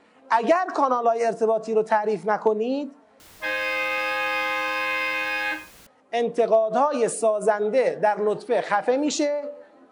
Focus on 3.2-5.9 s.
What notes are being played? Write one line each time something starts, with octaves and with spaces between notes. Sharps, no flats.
D#4 C5 G#5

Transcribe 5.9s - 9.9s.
انتقادهای سازنده در نطفه خفه میشه